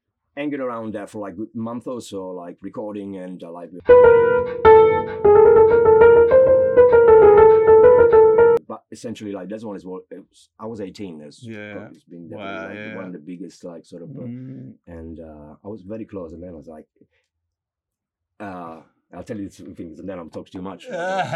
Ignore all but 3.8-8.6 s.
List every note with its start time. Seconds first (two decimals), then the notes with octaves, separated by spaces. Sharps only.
3.89 B4
4.04 A#4
4.65 A4
5.24 G#4
5.35 A4
5.45 A#4
5.56 A4
5.71 A#4
5.85 A4
6.01 A#4
6.16 A#4
6.31 C5
6.47 C5
6.77 B4
6.92 A#4
7.08 A4
7.22 G#4
7.37 A4
7.67 A4
7.83 B4
7.98 A#4
8.13 A4
8.38 A#4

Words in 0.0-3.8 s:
hanging around there for like a good month or so, like recording and uh, like,